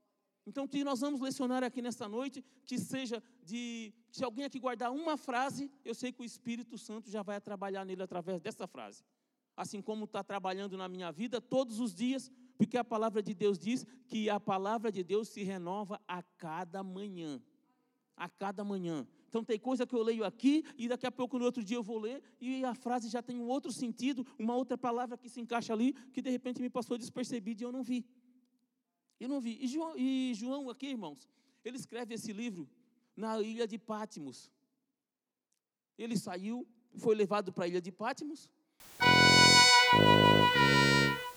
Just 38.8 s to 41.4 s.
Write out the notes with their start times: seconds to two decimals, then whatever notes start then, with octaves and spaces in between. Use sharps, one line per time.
39.02 F1 B4 F#5
39.92 G#1
40.54 C#2 A#4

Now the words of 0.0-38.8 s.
Então, o que nós vamos lecionar aqui nesta noite, que seja de. Se alguém aqui guardar uma frase, eu sei que o Espírito Santo já vai trabalhar nele através dessa frase. Assim como está trabalhando na minha vida todos os dias, porque a palavra de Deus diz que a palavra de Deus se renova a cada manhã. A cada manhã. Então tem coisa que eu leio aqui e daqui a pouco no outro dia eu vou ler e a frase já tem um outro sentido, uma outra palavra que se encaixa ali que de repente me passou despercebido e eu não vi. Eu não vi. E João, e João aqui, irmãos, ele escreve esse livro na ilha de Pátimos. Ele saiu, foi levado para a ilha de Pátimos